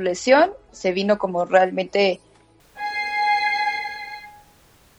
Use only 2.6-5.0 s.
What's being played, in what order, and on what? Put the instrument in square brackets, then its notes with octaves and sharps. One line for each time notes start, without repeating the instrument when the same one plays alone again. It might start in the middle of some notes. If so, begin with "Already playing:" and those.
[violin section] G#5 C7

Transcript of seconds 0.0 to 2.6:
lesión se vino como realmente